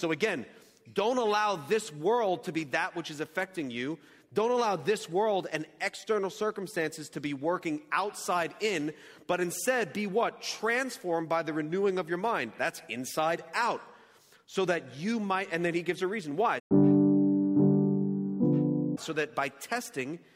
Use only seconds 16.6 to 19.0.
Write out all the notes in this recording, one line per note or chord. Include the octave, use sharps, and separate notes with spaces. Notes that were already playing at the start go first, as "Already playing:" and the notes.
D3 G3 D4
D3 G3 D4
D3 F3 B3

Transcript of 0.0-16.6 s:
So again, don't allow this world to be that which is affecting you. Don't allow this world and external circumstances to be working outside in, but instead be what? Transformed by the renewing of your mind. That's inside out. So that you might, and then he gives a reason why.